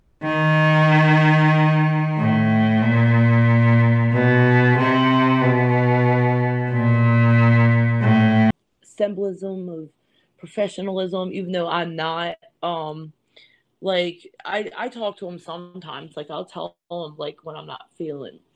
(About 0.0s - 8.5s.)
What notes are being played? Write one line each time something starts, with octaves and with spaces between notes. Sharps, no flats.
D#3
A2
A#2
B2
C3
B2
A#2
A2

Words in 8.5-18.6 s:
symbolism of professionalism, even though I'm not. Um like I I talk to them sometimes. Like I'll tell them like when I'm not feeling